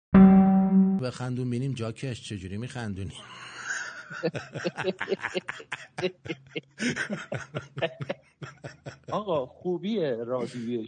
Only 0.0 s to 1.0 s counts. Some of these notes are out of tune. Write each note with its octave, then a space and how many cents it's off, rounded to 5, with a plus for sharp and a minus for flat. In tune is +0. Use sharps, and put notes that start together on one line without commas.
G3 -40